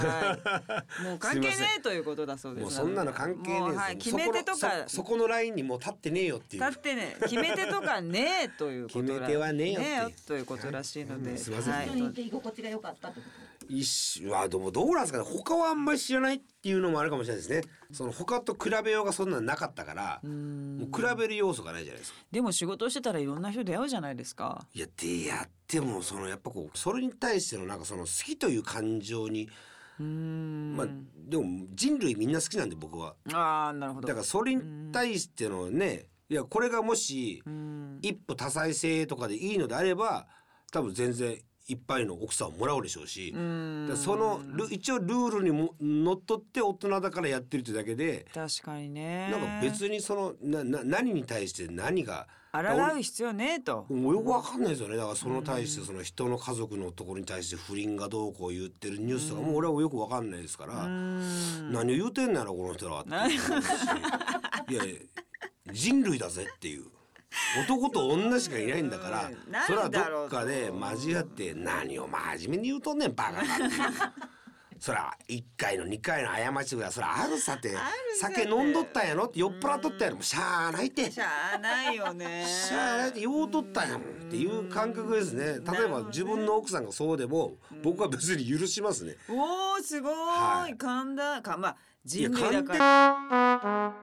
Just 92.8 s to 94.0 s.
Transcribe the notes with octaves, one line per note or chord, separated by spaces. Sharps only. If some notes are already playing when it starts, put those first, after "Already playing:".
Already playing: C#4
B3
G#3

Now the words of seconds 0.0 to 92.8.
はい。もう 関係ねえということだそうです。もうそんなの関係ねえはい決め手とかそこのそそこのラインにもう立ってねえよっていう。だってね決め手とかねえということら 決め手はねえよという。ことらしいので、うんすいません。はい。人にいて居心地が良かったってこと一緒はでもどうなんですかね。他はあんまり知らないっていうのもあるかもしれないですね。その他と比べようがそんなのなかったからうん。もう比べる要素がないじゃないですか。でも仕事してたらいろんな人出会うじゃないですかいやでやってもそのやっぱこうそれに対してのなんかその好きという感情にうん。まあでも人類みんな好きなんで僕は。ああなるほど。だからそれに対してのねいやこれがもしうん。一夫多妻制とかでいいのであれば多分全然いっぱいの奥さんをもらうでしょうし、そのル一応ルールにものっとって大人だからやってるってだけで、確かにね。なんか別にそのなな何に対して何が抗う必要ねえと。もうよくわかんないですよね。だからその対してその人の家族のところに対して不倫がどうこう言ってるニュースとかもう俺はよくわかんないですから、うん。何を言うてんのやろこの人らっていやいや人類だぜっていう男と女しかいないんだからうんそれはどっかで交わって何を真面目に言うとんねんバカだって。そら1回の2回の過ちぐらいそらあるさて 酒飲んどったんやろって酔っ払っとったんやろ。もうしゃあないって。しゃあないよね。しゃあないって言うとったんやもんっていう感覚ですね。例えば自分の奥さんがそうでも僕は別に許しますね。おーすごい、はい。神田かまあいや人類だから。